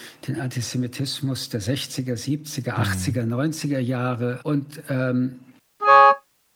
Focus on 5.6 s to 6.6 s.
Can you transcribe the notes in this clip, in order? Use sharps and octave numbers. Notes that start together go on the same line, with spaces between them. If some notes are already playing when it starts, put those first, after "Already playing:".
G#4 C#5 G#5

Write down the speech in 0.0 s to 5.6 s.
den Antisemitismus der 60er, 70er, 80er, 90er Jahre. Und ähm,